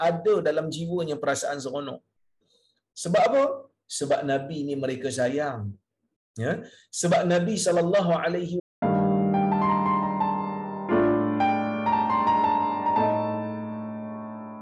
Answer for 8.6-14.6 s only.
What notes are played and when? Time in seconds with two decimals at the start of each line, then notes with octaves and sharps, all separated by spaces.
8.82 G2 D#3 A3 F5
9.34 G5
9.51 A5
9.61 C6
9.69 A#5
9.86 C6
10.03 A#5
10.20 A5
10.89 A2 A3 D4 F4
11.40 G5
11.86 A#5
11.92 A5
12.10 C6
12.27 A#5
12.44 A5
12.86 A#5
12.96 A2 A3 D#4 A5